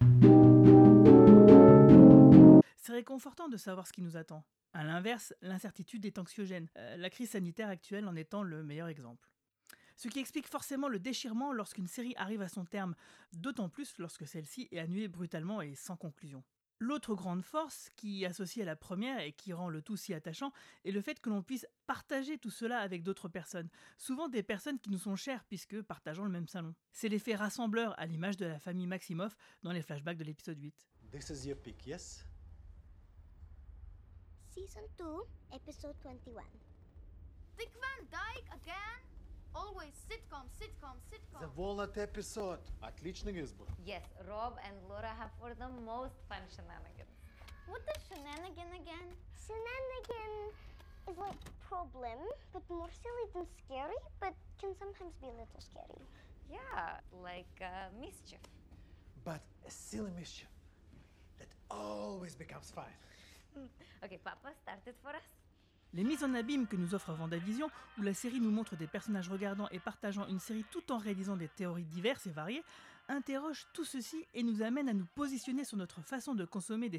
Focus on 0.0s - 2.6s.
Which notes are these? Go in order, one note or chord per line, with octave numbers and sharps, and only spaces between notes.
B2
G3 B3 D#4 G4
B2
G3 B3 D#4 G4
G#3
C#4 F#4 A4
G#3
C#4 F#4 A4
C#3
F#3 A3 C4 D#4
C#3
F#3 A3 C4 D#4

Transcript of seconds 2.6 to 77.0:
C'est réconfortant de savoir ce qui nous attend. A l'inverse, l'incertitude est anxiogène, euh, la crise sanitaire actuelle en étant le meilleur exemple. Ce qui explique forcément le déchirement lorsqu'une série arrive à son terme, d'autant plus lorsque celle-ci est annulée brutalement et sans conclusion. L'autre grande force qui associe à la première et qui rend le tout si attachant est le fait que l'on puisse partager tout cela avec d'autres personnes, souvent des personnes qui nous sont chères puisque partageons le même salon. C'est l'effet rassembleur à l'image de la famille Maximoff dans les flashbacks de l'épisode 8. This is your pick, yes? Season 2, episode 21. Dick Van Dyke again? Always sitcom, sitcom, sitcom. The Walnut episode. Отличный избор. Yes, Rob and Laura have for the most fun shenanigans. What is shenanigan again? Shenanigan is like problem, but more silly than scary, but can sometimes be a little scary. Yeah, like uh, mischief. But a silly mischief that always becomes fun. okay, Papa, start it for us. Les mises en abîme que nous offre Vendavision, où la série nous montre des personnages regardant et partageant une série tout en réalisant des théories diverses et variées, interrogent tout ceci et nous amènent à nous positionner sur notre façon de consommer des